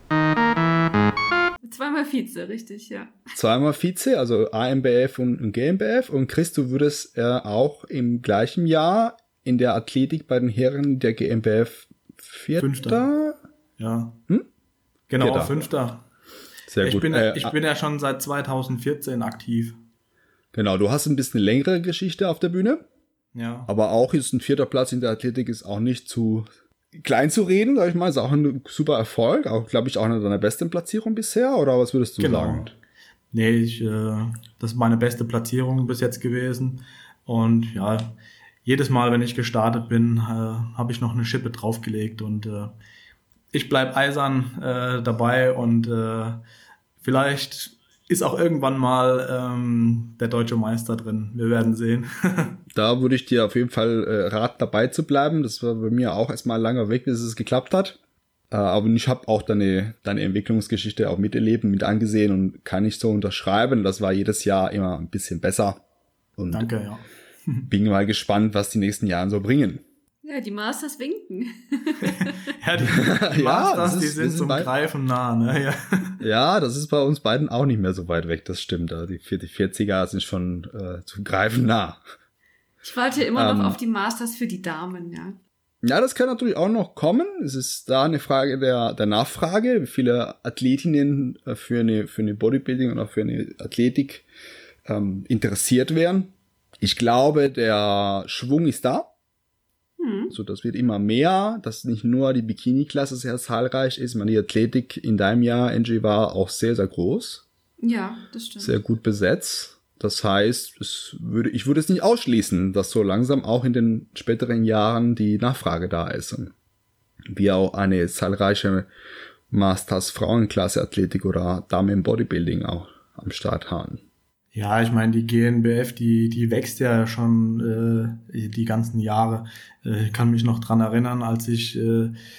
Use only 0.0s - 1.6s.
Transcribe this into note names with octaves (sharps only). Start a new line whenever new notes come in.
D#3
A#3
E3
G#2
C#6
F4